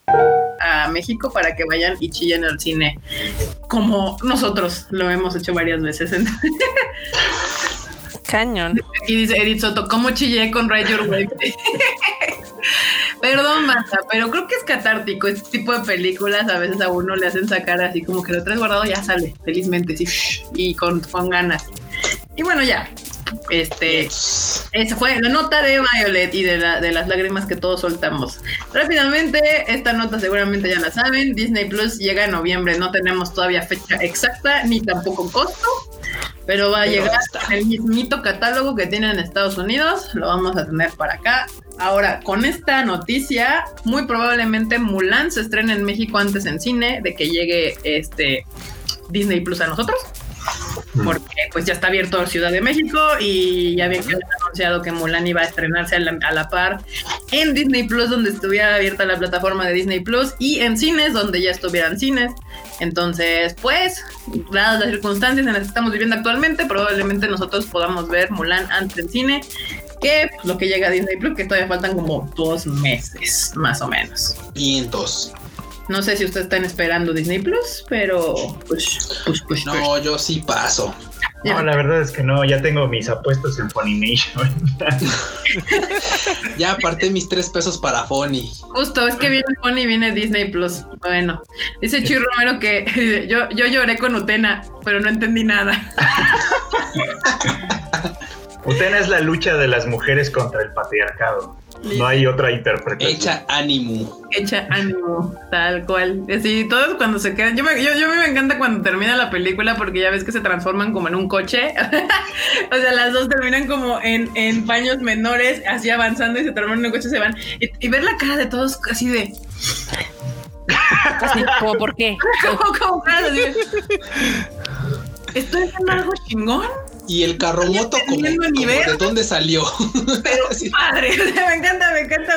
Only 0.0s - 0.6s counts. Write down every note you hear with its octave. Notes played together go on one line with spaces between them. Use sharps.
G5
A#4
F#5